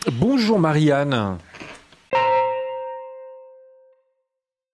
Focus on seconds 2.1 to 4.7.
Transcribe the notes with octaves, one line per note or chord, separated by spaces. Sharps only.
C5 A#5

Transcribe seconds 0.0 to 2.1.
Bonjour Marianne.